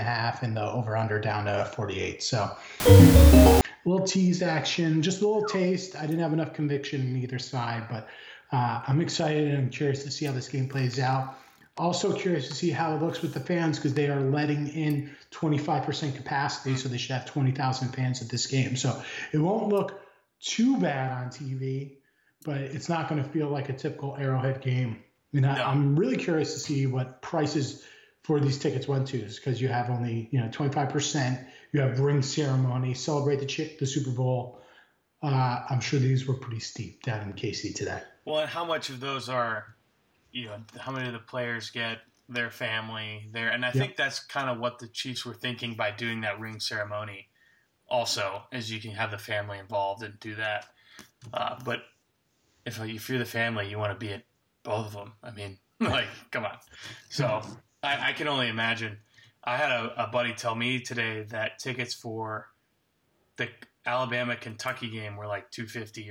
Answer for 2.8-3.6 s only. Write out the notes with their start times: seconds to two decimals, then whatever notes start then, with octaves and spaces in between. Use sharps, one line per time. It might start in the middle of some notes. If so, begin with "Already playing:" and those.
2.86 G2 D4 A#4 B4
3.00 E3 C4 D4
3.14 D2 C#5
3.33 C4 G4 D#5
3.45 G4 A#4 F#5 G#5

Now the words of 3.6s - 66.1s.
little tease action, just a little taste. I didn't have enough conviction in either side, but uh, I'm excited and I'm curious to see how this game plays out. Also curious to see how it looks with the fans because they are letting in 25% capacity, so they should have 20,000 fans at this game. So it won't look too bad on TV, but it's not going to feel like a typical Arrowhead game. I, no. I'm really curious to see what prices for these tickets went to because you have only you know 25%. You have ring ceremony, celebrate the the Super Bowl. Uh, I'm sure these were pretty steep down in KC today. Well, and how much of those are you know how many of the players get their family there, and I yep. think that's kind of what the Chiefs were thinking by doing that ring ceremony. Also, is you can have the family involved and do that. Uh, but if if you're the family, you want to be at both of them. I mean, like, come on. So I, I can only imagine. I had a, a buddy tell me today that tickets for the Alabama Kentucky game were like 250